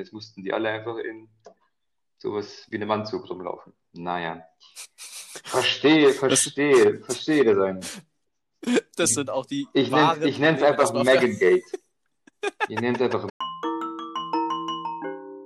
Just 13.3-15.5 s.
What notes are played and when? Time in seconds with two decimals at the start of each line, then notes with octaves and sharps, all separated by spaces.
13.40 C6
13.63 E4 A#4 D6
13.81 E6
13.99 D6
14.16 C6
14.33 E4 A#4 A#5
14.50 C6
14.68 C6
14.85 A#5
15.02 D4 G4 C5